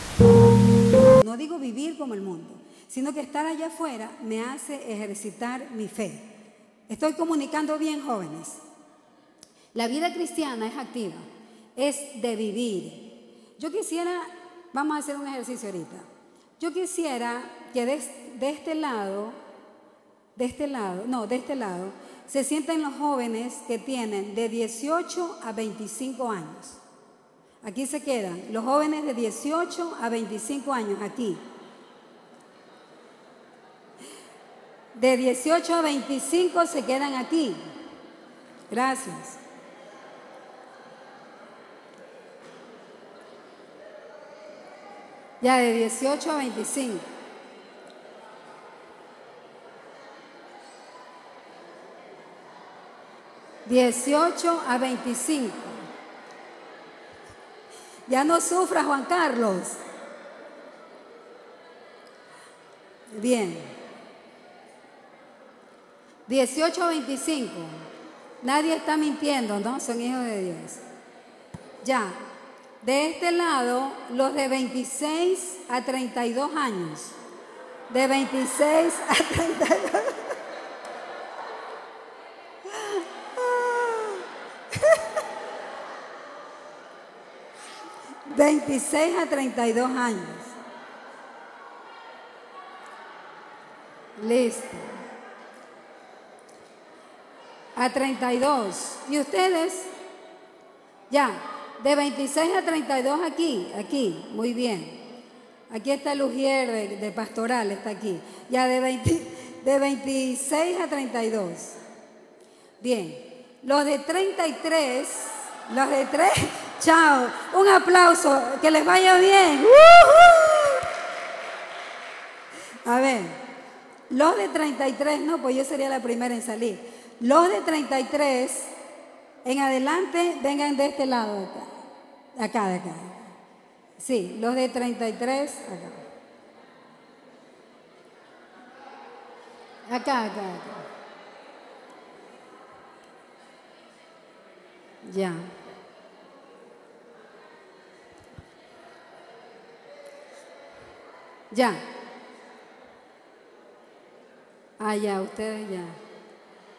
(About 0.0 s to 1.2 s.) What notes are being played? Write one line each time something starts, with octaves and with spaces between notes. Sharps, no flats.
A#2 G3 A#3 A#4
D3 A3 C5